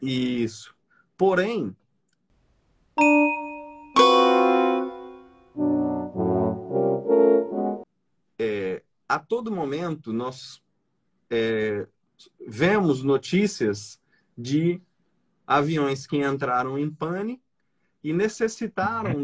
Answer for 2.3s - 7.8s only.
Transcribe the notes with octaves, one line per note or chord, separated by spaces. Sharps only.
D4 A#5 D#7
C4 F4 F#4 B4 C#6
F#2 B2 F#3 D4
F#2 A2 F#3
C3 G3 C#4 F4 G4 A#4
A3 C#4 F4 A4 A#4
G#3 B3 C#4 F#4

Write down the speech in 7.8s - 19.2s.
é, a todo momento nós é, vemos notícias de aviões que entraram em pane e necessitaram